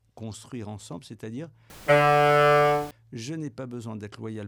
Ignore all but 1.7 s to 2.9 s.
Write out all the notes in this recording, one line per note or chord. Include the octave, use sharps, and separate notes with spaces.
D3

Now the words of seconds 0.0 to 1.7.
construire ensemble? C'est-à-dire,